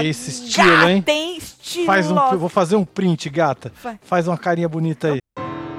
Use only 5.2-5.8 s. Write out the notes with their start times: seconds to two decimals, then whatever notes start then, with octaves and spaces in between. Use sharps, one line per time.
5.37 E1 E2 D3 C5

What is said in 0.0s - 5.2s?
Que esse estilo, hein? Tem estilo. Faz um, vou fazer um print, gata. Vai. Faz uma carinha bonita aí.